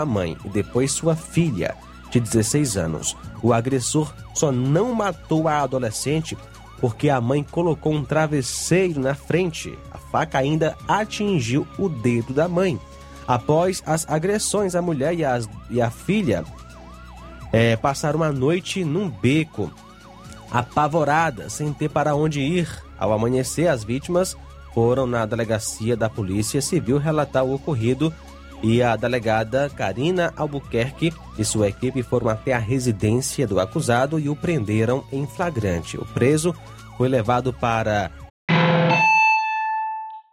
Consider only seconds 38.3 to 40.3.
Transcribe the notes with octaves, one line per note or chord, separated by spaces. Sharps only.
E3 F#3
A5